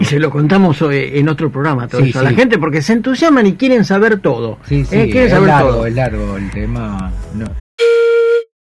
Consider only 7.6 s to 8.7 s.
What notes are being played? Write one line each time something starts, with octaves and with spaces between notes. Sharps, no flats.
A#4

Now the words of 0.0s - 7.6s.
Y se lo contamos eh, en otro programa todo Sí, eso a la gente porque se entusiasman y quieren saber todo. Sí, sí, Eh, quieren es saber largo, todo. es largo, el tema no,